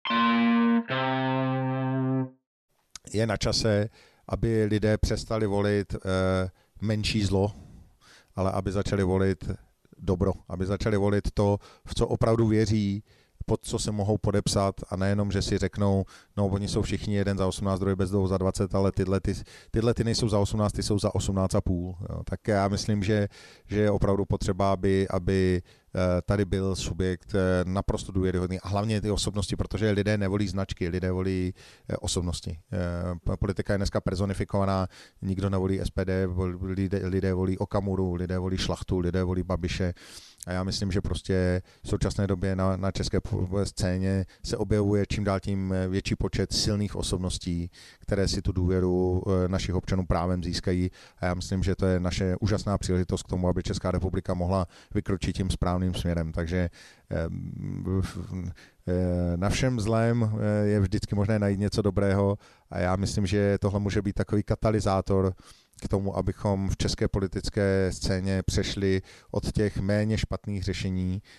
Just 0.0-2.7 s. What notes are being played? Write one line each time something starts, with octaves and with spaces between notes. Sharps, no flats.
A#3 C6
C3